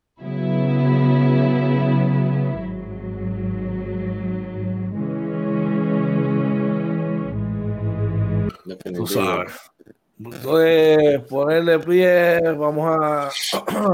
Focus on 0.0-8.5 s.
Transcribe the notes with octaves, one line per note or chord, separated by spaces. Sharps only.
C#3 F#3 B3 E4
G#1 G#2 F#3
C#3 E3 G#3 C#4
A1 G#2 E3 G#3